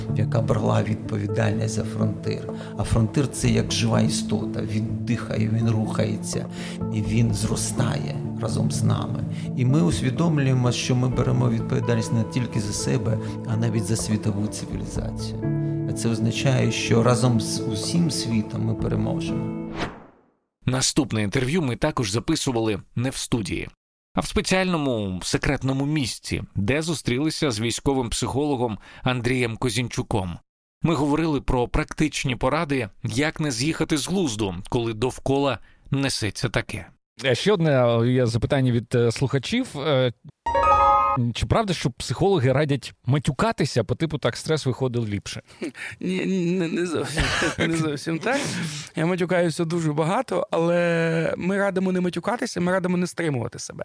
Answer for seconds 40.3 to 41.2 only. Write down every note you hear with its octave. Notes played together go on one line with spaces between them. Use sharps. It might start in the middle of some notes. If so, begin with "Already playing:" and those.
A#5
C#5
D#6
G#5
C6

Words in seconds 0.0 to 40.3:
яка брала відповідальність за фронтир. А фронтир це як жива істота. Він дихає, він рухається і він зростає разом з нами. І ми усвідомлюємо, що ми беремо відповідальність не тільки за себе, а навіть за світову цивілізацію. Це означає, що разом з усім світом ми переможемо. Наступне інтерв'ю ми також записували не в студії, а в спеціальному секретному місці, де зустрілися з військовим психологом Андрієм Козінчуком. Ми говорили про практичні поради, як не з'їхати з глузду, коли довкола несеться таке. Е, ще одне є запитання від е, слухачів: е,